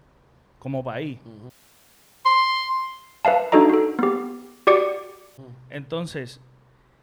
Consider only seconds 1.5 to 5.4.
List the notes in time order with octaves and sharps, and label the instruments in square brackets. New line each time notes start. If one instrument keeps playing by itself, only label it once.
[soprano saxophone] C6
[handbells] B4 E5 F5 A5
D4 D#4 F#4 A4 D#5 A#5
F#4 A4
B3 G4
F#4 G4 D5 D6 C#7